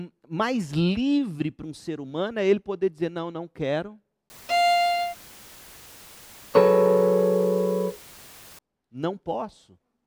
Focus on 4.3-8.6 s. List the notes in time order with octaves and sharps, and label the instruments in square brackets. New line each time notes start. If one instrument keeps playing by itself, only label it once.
[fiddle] F5
[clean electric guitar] F#3 G#4 A4 B4 C#5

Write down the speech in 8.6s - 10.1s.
não posso,